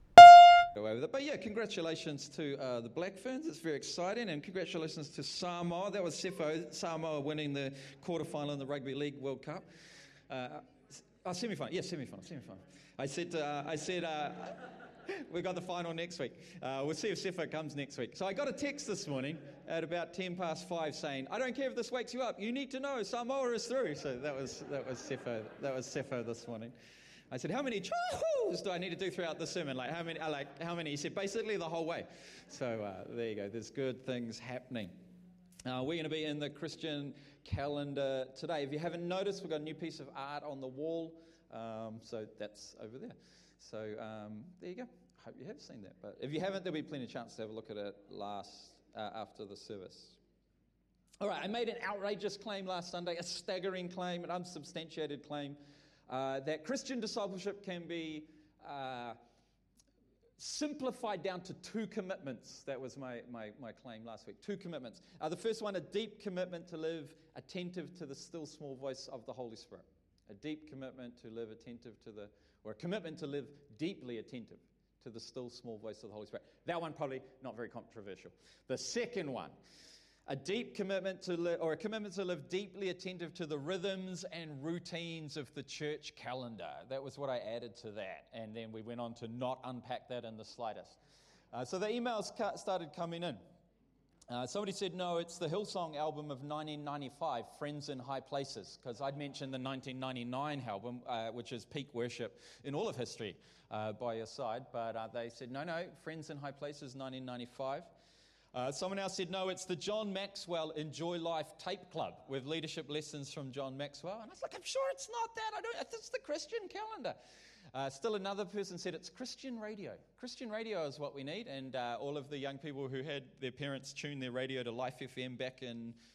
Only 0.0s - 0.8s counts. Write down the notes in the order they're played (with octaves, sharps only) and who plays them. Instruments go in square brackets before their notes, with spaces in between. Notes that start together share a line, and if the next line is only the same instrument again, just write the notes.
[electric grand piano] F5